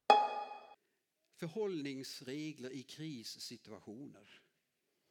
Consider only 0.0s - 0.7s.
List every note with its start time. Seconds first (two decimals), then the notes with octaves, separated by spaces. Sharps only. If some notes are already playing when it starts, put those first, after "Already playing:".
0.10 G#5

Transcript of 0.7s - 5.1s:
Förhållningsregler i krissituationer.